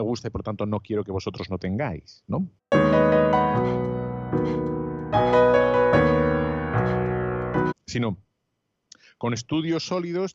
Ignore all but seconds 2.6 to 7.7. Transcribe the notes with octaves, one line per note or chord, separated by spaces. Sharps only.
D#2 D#3 G#3 B3 C#5
B4 D#5
B4 D#5
F#5 B5
B1 B2 F#3 B3
D#2 D#3 F#3 B3
B1 B2 F#3 B3 D#5 G#5
B4 D#5
C#5
B4
D#2 D#3 B3 C#5
B1 B2 F#3
D#3 F#3 B3 B4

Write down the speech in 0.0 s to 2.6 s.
gusta y por tanto no quiero que vosotros no tengáis, ¿no?